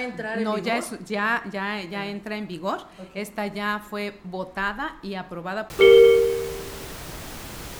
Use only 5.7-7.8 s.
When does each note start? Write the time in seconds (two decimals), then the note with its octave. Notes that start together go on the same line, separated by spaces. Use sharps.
5.79 G4 A#4 C#7 G7